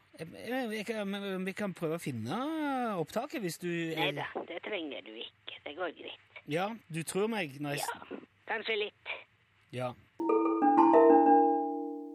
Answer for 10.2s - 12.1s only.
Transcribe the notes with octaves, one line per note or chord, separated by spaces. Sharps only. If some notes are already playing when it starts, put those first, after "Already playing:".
Already playing: E4
A4
A4
D4
E4 A5 C6
A#4 E5
D4
D4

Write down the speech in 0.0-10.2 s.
jeg, jeg, jeg, kan- men vi kan prøve å finne opptaket hvis du Nei da, det trenger du ikke. Det går greit. Ja, du tror meg når jeg Ja, kanskje litt. Ja.